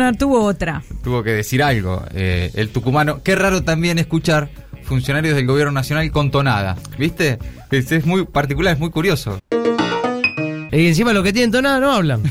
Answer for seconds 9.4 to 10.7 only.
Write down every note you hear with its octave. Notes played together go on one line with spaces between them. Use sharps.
A#3
A#3
A#1
A#4
B3
D#7
D#3